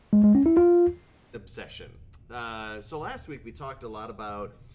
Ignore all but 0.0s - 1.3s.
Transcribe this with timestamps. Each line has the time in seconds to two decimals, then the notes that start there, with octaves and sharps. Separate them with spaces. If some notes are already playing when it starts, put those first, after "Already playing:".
0.13 G#3
0.24 G#3
0.35 C#4
0.46 E4
0.57 F4